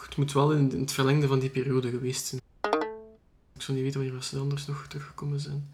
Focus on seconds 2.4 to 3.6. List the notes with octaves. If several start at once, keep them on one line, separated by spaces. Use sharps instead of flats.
G#3
D#3
A3